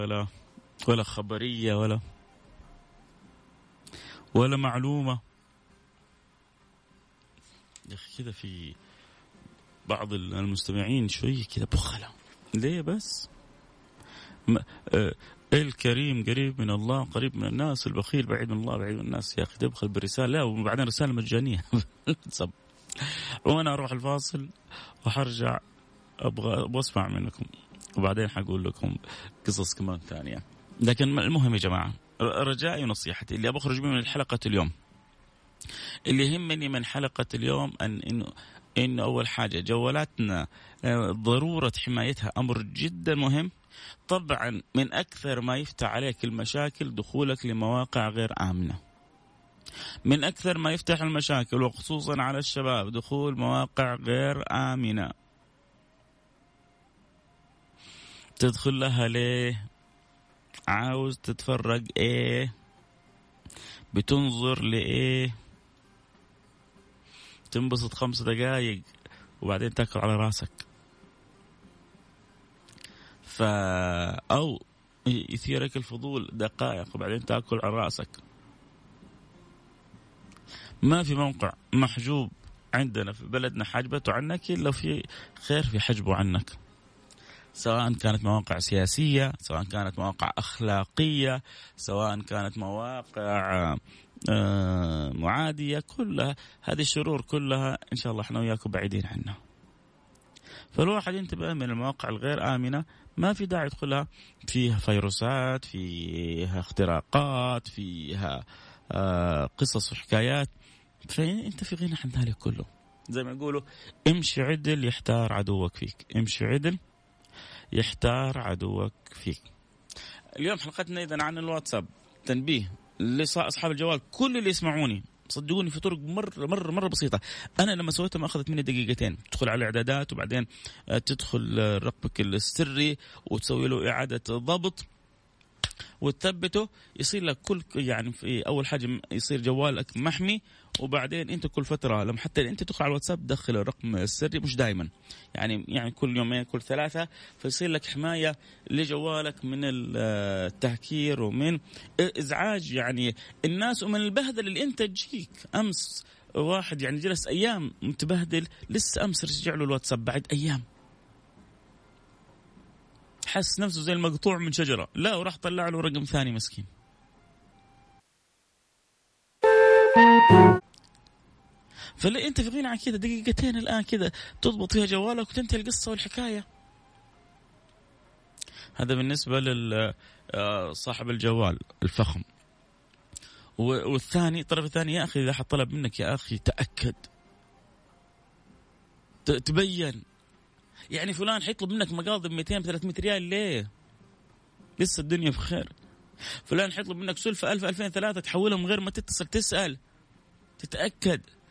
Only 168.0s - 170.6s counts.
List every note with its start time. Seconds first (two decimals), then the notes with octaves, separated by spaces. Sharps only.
169.44 A4 C5
169.96 A#3 A#5
170.30 G#2 F3 F#4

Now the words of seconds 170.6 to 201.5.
فلا انت في غنى عن كذا دقيقتين الآن كذا تضبط فيها جوالك وتنتهي القصة والحكاية. هذا بالنسبة لصاحب آه، الجوال الفخم. والثاني الطرف الثاني يا أخي إذا حد طلب منك يا أخي تأكد. تبين. يعني فلان حيطلب منك مقاضي ب 200 300 ريال ليه؟ لسه الدنيا بخير فلان حيطلب منك سلفة 1000 2000 3 تحولها من غير ما تتصل تسأل تتأكد.